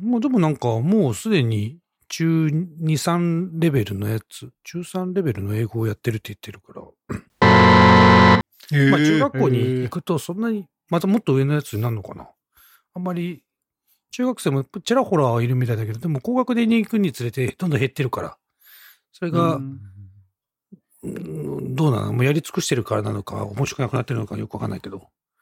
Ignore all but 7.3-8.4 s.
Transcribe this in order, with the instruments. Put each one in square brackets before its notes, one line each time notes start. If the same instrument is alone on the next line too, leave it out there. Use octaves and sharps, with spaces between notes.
[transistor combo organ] F#2 A#2 A4 C5 B5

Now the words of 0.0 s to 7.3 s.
もうでもなんかもうすでに中2、3レベルのやつ、中3レベルの英語をやってるって言ってるから。